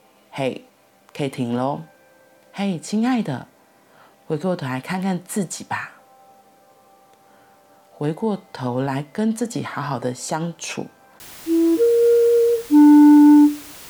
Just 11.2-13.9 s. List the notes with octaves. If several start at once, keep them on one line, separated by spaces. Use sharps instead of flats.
E4
A#4
D4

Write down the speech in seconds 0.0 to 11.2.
嘿，可以停喽，嘿，亲爱的，回过头来看看自己吧，回过头来跟自己好好的相处，